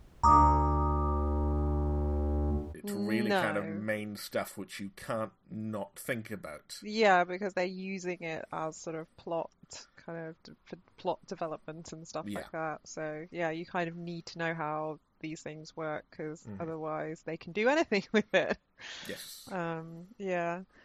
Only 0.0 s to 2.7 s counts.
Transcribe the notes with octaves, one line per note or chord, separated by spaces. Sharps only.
D2 A#5 D6 D#6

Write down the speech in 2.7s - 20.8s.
It's really kind of main stuff which you can't not think about. Yeah, because they're using it as sort of plot, kind of d- for plot development and stuff Yeah. like that. So yeah, you kind of need to know how these things work because Mm-hmm. otherwise they can do anything with it. Yes. Um, yeah.